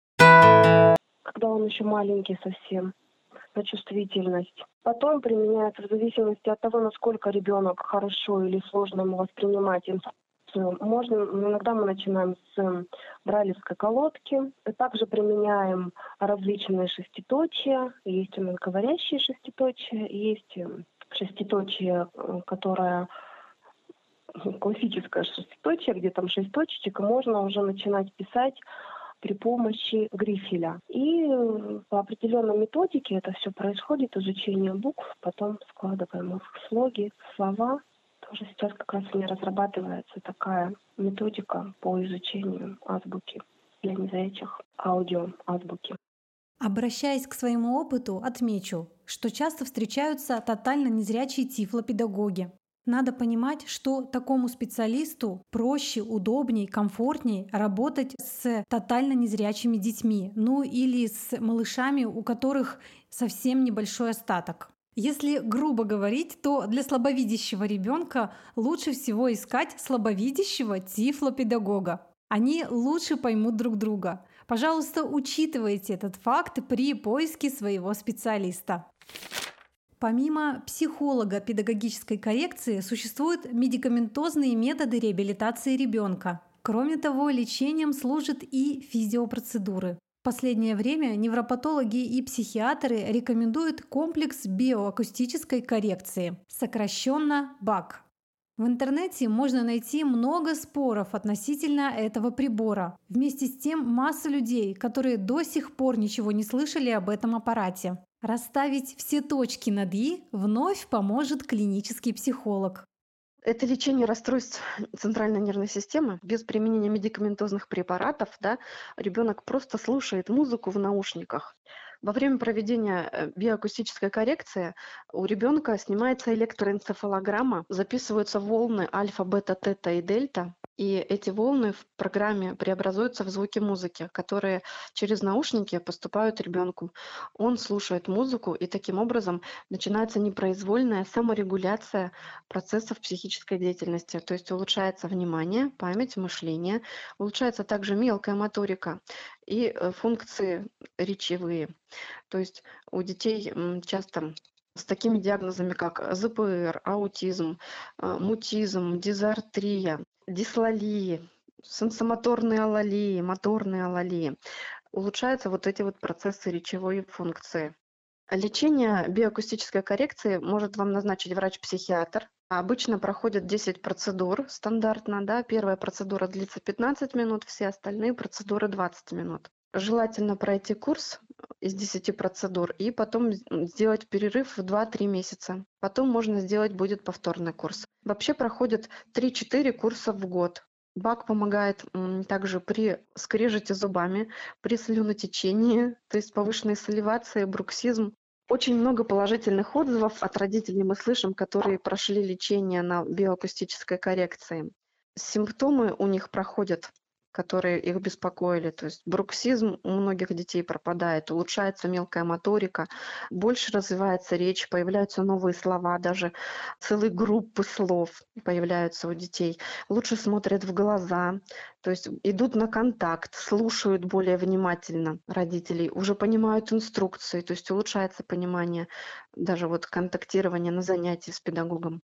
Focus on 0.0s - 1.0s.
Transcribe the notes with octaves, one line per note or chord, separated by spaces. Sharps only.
E3 B4
A2
E3